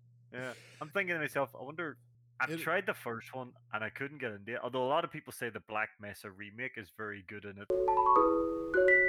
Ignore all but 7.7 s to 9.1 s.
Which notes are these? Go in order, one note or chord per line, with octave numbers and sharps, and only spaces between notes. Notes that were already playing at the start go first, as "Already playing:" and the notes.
Already playing: F#4 A4 C#5
A5
B5
C#6
E4 G#4 B4 D#6
F#4 C#5 F#6
B6